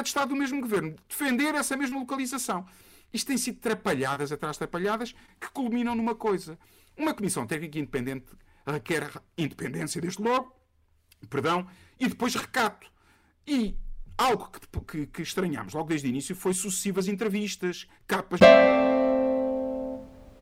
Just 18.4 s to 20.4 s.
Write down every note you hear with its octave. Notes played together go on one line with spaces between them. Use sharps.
A3 C4 C5 D5 E5 F5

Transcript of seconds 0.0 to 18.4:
de Estado do mesmo governo defender essa mesma localização. Isto tem sido trapalhadas atrás de trapalhadas que culminam numa coisa. Uma comissão técnica independente requer independência, desde logo, perdão, e depois recato. E algo que, que, que estranhámos logo desde o início foi sucessivas entrevistas, capas